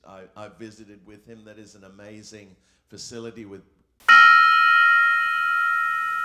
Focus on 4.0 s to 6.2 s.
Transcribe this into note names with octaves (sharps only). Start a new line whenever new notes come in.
E6 F6 A#6 D#7 F#7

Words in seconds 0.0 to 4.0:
I, I visited with him that is an amazing facility with